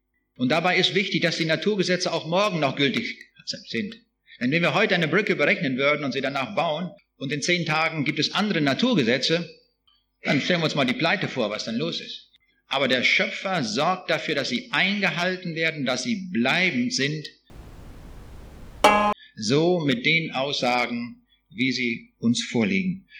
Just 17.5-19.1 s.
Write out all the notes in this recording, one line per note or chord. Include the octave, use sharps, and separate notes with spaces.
G#3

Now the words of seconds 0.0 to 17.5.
Und dabei ist wichtig, dass die Naturgesetze auch morgen noch gültig sind. Denn wenn wir heute eine Brücke berechnen würden und sie danach bauen und in zehn Tagen gibt es andere Naturgesetze, dann stellen wir uns mal die Pleite vor, was dann los ist. Aber der Schöpfer sorgt dafür, dass sie eingehalten werden, dass sie bleibend sind,